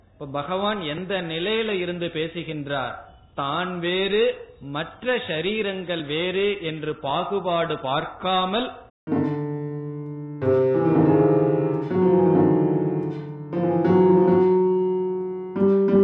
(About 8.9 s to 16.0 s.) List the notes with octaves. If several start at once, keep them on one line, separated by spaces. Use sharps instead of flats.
D#3
D3
C3
E3
D#3
D3
C#3
F#3
F3
E3
D#3
D3
F3
E3
F#3
F3
F3
F#3
G3
G3